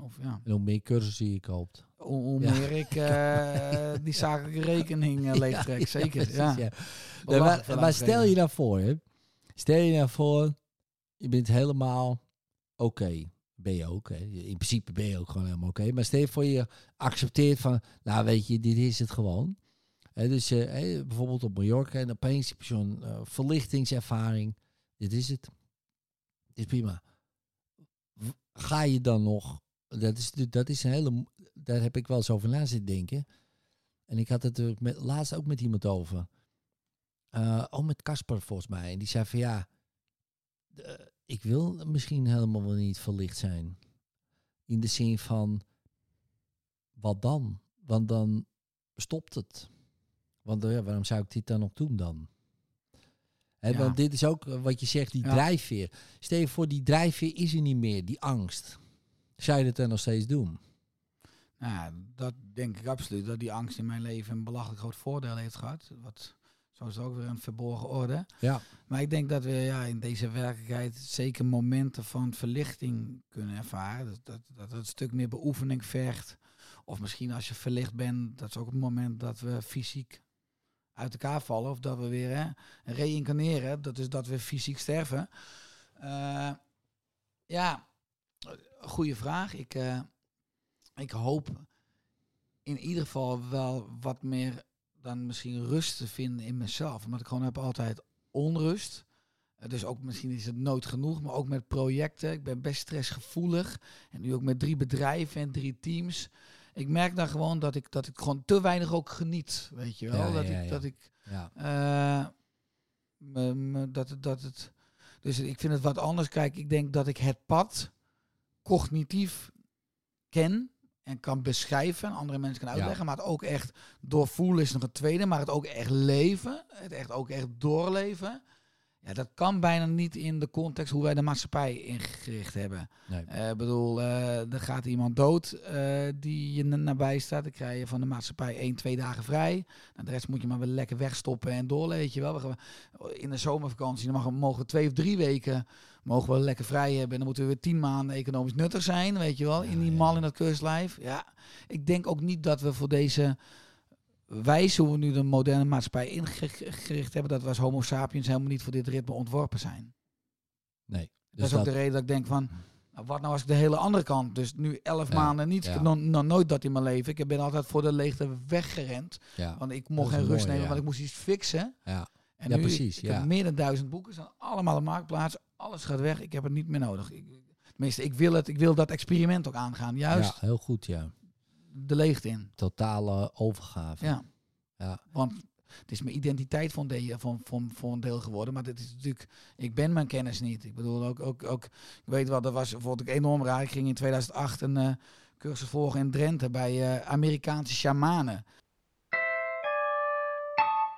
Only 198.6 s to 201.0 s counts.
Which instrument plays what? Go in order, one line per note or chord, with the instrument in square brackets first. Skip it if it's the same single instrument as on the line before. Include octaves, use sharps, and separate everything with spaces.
[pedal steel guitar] C5 E5
[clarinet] D5 [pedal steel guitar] G#5
[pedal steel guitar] A5 C#6 D#6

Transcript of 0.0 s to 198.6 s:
Of ja, En hoe meer cursussen je koopt. hoe, hoe Ja. meer ik eh, die zakelijke rekening eh, leegtrek. Zeker. precies, Ja, Nee, maar, stel je nou voor, hè. Stel je nou voor, je bent helemaal oké. Ben je ook, hè. In principe ben je ook gewoon helemaal oké. Maar stel je voor, je accepteert van, nou weet je, dit is het gewoon. Dus eh, hè, bijvoorbeeld op Mallorca en opeens heb je zo'n eh, verlichtingservaring. Dit is het. Dit is prima. Ga je dan nog, dat is, dat is een hele, daar heb ik wel eens over na zitten denken. En ik had het er laatst ook met iemand over. Eh oh, met Casper volgens mij. En die zei van ja, eh, ik wil misschien helemaal wel niet verlicht zijn. In de zin van, wat dan? Want dan stopt het. Want eh, ja, waarom zou ik dit dan nog doen dan? Ja. Want dit is ook eh, wat je zegt, die Ja. drijfveer. Stel je voor, die drijfveer is er niet meer, die angst. Zou je dat dan nog steeds doen? Nou, ja, dat denk ik absoluut. Dat die angst in mijn leven een belachelijk groot voordeel heeft gehad. Wat, zo is het ook weer een verborgen orde. Ja. Maar ik denk dat we ja, in deze werkelijkheid zeker momenten van verlichting kunnen ervaren. Dat, dat, dat het een stuk meer beoefening vergt. Of misschien als je verlicht bent, dat is ook het moment dat we fysiek uit elkaar vallen. Of dat we weer hè, reïncarneren. Dat is dat we fysiek sterven. Eh, ja, goede vraag. Ik, eh, ik hoop in ieder geval wel wat meer dan misschien rust te vinden in mezelf. Omdat ik gewoon heb altijd onrust. Eh, Dus ook misschien is het nooit genoeg, maar ook met projecten. Ik ben best stressgevoelig. En nu ook met drie bedrijven en drie teams. Ik merk dan gewoon dat ik, dat ik gewoon te weinig ook geniet. Weet je wel? Ja, dat, ja, ik, ja. dat ik Ja. eh, me- me- dat, het- dat het. Dus ik vind het wat anders. Kijk, ik denk dat ik het pad cognitief ken en kan beschrijven. en Andere mensen kan uitleggen. Maar het ook echt doorvoelen is nog het tweede. Maar het ook echt leven. Het echt ook echt doorleven. Ja, dat kan bijna niet in de context hoe wij de maatschappij ingericht hebben. Nee. Eh, Ik bedoel, eh, er gaat iemand dood eh, die je nabij staat. Dan krijg je van de maatschappij één, twee dagen vrij. Nou, de rest moet je maar weer lekker wegstoppen en doorleven. Weet je wel. We gaan, in de zomervakantie dan mag, mogen we twee of drie weken mogen we lekker vrij hebben. En dan moeten we weer tien maanden economisch nuttig zijn. Weet je wel, in die ja, mal in dat kustlijf. Ja, ik denk ook niet dat we voor deze wijze hoe we nu de moderne maatschappij ingericht hebben, dat we als homo sapiens helemaal niet voor dit ritme ontworpen zijn. Nee. Dus dat is ook de reden dat ik denk van, nou, wat nou als ik de hele andere kant, dus nu elf Ja, maanden niet, ja. nog, nooit dat in mijn leven. Ik ben altijd voor de leegte weggerend, ja, want ik Dat mocht geen rust nemen, want ik moest iets fixen. ja. En nu, precies, Ik, heb meer dan duizend boeken, staan allemaal op marktplaats, alles gaat weg, ik heb het niet meer nodig. Ik, tenminste, ik wil het, ik wil dat experiment ook aangaan, juist ja, heel goed, ja. De leegte in. Totale overgave. Ja. Ja. Want het is mijn identiteit voor een, deel, voor, voor, voor een deel geworden. Maar dit is natuurlijk, ik ben mijn kennis niet. Ik bedoel, ook, ook, ook ik weet wel, dat was vond ik enorm raar. Ik ging in 2008 een eh, cursus volgen in Drenthe bij eh, Amerikaanse shamanen.